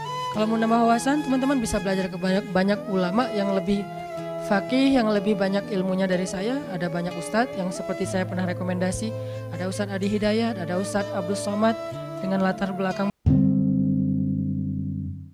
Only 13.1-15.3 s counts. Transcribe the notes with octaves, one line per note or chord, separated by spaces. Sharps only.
F#2 D3 G3 C4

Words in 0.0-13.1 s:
Kalau mau nambah wawasan, teman-teman bisa belajar ke banyak, banyak ulama yang lebih fakih, yang lebih banyak ilmunya dari saya. Ada banyak ustadz yang seperti saya pernah rekomendasi. Ada Ustadz Adi Hidayat, ada Ustadz Abdul Somad dengan latar belakang